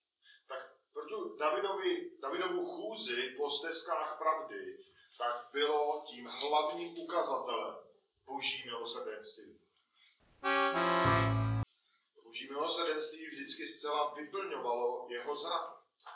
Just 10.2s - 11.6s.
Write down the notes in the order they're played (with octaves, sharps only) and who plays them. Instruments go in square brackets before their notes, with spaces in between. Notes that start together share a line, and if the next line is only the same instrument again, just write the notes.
[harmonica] C#4 G4
F3 C#4 E4
[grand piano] A1 B5 D6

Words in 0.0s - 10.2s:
Tak proto Davidovi, Davidovu chůzi po stezkách pravdy, tak bylo tím hlavním ukazatelem boží milosrdenství.